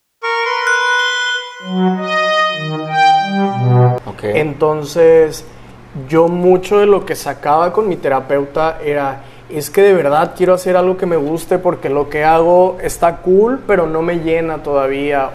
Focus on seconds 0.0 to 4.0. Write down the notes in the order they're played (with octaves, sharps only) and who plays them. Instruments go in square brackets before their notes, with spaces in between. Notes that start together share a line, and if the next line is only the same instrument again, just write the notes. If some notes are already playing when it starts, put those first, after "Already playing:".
[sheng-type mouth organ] A#4 C#6
B4 C6
[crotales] F#6
G7
[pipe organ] F#3
D#5
D#3
G5
G3
B2